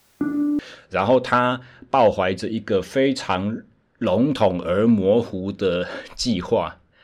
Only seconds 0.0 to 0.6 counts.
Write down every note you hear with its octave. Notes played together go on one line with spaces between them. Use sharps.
D4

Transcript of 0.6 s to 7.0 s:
然后他抱怀着一个非常笼统而模糊的计划